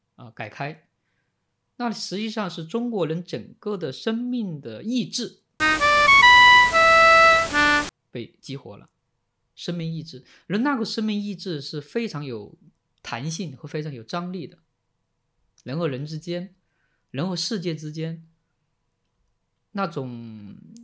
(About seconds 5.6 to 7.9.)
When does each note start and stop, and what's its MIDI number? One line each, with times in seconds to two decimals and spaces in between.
5.61 5.74 63
5.81 6.05 74
6.08 6.20 85
6.23 6.67 83
6.74 7.42 76
7.53 7.78 62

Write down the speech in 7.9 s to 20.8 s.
被激活了，生命意志，人那个生命意志是非常有弹性和非常有张力的，人和人之间，人和世界之间。那种